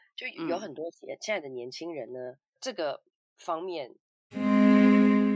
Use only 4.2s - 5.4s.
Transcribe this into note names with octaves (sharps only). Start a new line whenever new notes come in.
G#3 C4